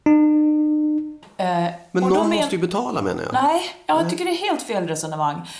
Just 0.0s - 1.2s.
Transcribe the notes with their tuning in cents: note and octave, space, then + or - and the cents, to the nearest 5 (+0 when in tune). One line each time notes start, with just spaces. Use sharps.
D#4 -45